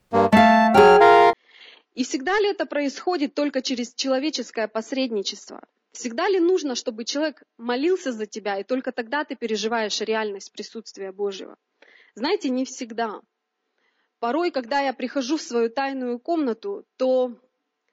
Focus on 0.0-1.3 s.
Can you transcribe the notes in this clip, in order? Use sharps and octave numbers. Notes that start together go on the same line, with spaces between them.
G2 A#3
A3 F5 A5
F#3 G#4 G5 F6
F4 A#4 F5